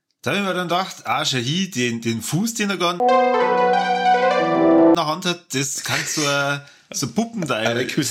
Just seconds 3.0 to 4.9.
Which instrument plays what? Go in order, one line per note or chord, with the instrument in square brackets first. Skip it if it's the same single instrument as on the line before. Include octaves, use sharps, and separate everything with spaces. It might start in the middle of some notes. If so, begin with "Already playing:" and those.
Already playing: [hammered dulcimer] B3
[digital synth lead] C5
A4
[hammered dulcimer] F#3 [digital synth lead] B4
[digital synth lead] B4
G5
F#5
G5
G5
F#5
B4
C5
D5
[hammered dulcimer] E3
C3
C3
D3